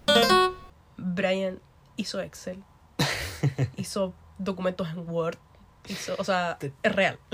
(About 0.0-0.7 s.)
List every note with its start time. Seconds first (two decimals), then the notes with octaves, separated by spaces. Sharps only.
0.08 D4
0.15 A#3
0.22 C5
0.30 F#4